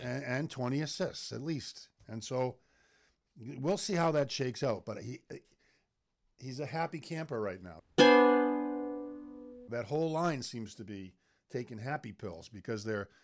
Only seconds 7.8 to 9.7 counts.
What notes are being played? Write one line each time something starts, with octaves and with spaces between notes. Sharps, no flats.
B3 D4 C5 G#5